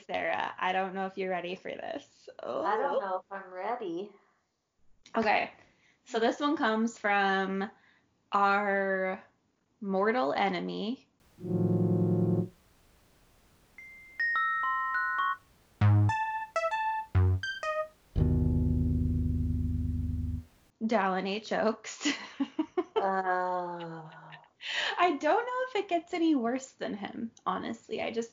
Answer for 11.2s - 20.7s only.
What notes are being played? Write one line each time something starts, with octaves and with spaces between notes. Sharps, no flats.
A2 D#3 F3 F#3
C7
A#6
E6
C6
F#6
C#6
G#2
A5
E5
A5
F#2
G6
D#5
G1 D#2 B2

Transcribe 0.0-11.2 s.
Sarah? I don't know if you're ready for this. Oh. I don't know if I'm ready. Okay, so this one comes from our mortal enemy,